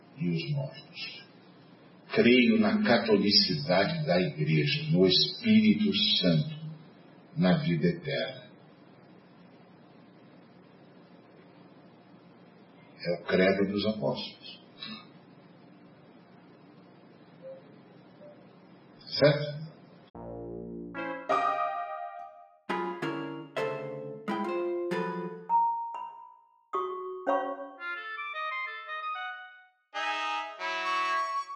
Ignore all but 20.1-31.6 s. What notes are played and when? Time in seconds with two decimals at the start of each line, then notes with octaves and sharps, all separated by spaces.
20.15 A#1
20.94 C#4 E4 C5
21.29 D#5 F5 G5 D6 D#6
22.69 F#2 F4 G#4 B5
23.02 D3 C#4 E4 G#4 A#4
23.57 D2 G2 C#3 A4 C5 E5
24.28 G#3 E4 G5
24.44 F4 C5
24.91 F3 F#3 G#4 A4 B4
25.49 A#5
25.94 B5
26.73 F#4 C#6 D#6
27.27 C#4 C5 C#5 F5 B5 C#6
27.80 F4
27.96 A4
28.17 D6
28.34 D#5
28.51 C6
28.67 A4
28.88 D#5
29.02 D#6
29.15 F#5
29.95 D#4 G#4 E5
30.60 F#3 E4
30.85 C#6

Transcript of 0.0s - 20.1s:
e os mortos. Creio na catolicidade da Igreja, no Espírito Santo, na vida eterna. É o credo dos apóstolos. Certo?